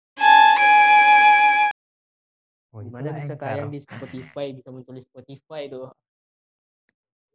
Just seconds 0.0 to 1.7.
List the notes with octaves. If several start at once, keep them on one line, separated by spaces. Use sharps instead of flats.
G#5 A5
G#5 D7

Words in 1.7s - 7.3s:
Oh, gimana bisa Anchor. tayang di Spotify bisa muncul di Spotify itu